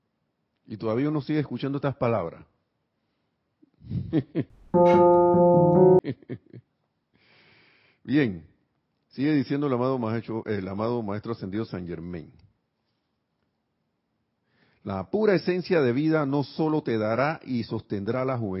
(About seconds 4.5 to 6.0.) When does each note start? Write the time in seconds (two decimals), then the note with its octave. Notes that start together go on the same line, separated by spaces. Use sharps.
4.74 F3
4.94 F3
5.34 F3
5.54 D#3
5.75 F#3